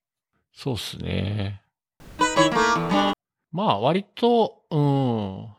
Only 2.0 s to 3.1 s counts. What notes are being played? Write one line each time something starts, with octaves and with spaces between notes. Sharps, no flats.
D#4 B4
D#3 E4 C#5
A3 A#3
E2
B2 G3 D4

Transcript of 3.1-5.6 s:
まあ割と、うん。